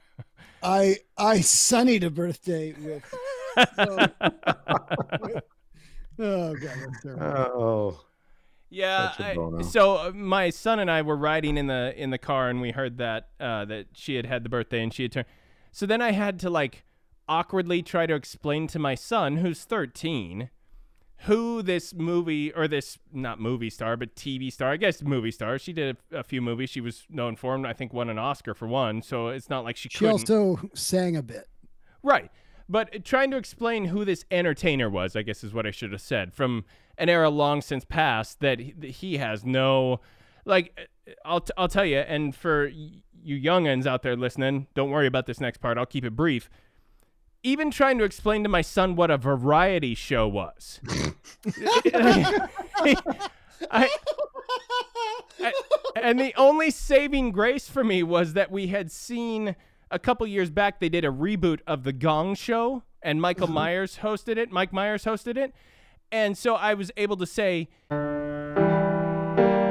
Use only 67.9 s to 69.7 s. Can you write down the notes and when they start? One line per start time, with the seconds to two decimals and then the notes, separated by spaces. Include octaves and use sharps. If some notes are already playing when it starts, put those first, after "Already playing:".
Already playing: D3
68.56 E3 G3
69.37 G3 A#3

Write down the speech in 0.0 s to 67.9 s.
I I sunnied a birthday with. Oh, with- oh god, that's terrible. Oh. Yeah. Such a I- bono. so uh, my son and I were riding in the in the car, and we heard that uh, that she had had the birthday, and she had turned. So then I had to like awkwardly try to explain to my son, who's 13, who this movie or this not movie star, but TV star. I guess movie star. She did a, a few movies. She was known for them. I think won an Oscar for one. So it's not like she, She couldn't. also sang a bit. Right. But trying to explain who this entertainer was, I guess is what I should have said, from an era long since past that he, that he has no, like, uh, I'll, t- I'll tell you, and for you youngins out there listening, don't worry about this next part. I'll keep it brief. Even trying to explain to my son what a variety show was. I, I- and the only saving grace for me was that we had seen a couple years back they did a reboot of the Gong Show and Michael mm-hmm. Myers hosted it. Mike Myers hosted it. And so I was able to say